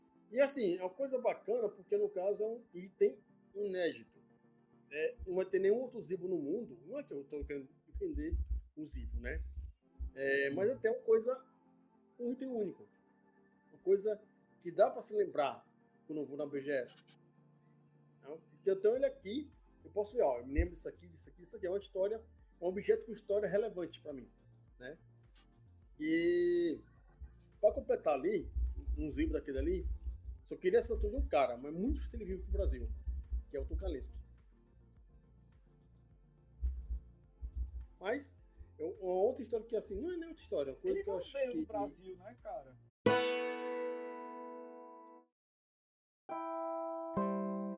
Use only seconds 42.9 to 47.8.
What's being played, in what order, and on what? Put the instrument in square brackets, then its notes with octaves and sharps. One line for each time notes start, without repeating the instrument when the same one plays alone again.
[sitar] A3 B3 E4 [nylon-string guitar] B4
[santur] E4 G5
[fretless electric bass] G3 [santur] C5